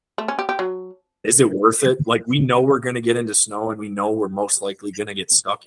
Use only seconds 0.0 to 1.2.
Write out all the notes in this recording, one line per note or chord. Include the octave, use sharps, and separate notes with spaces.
A3
C#4
G4
G4
F#3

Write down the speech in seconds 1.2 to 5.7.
Is it worth it? Like we know we're to get into snow and we know we're most likely to get stuck.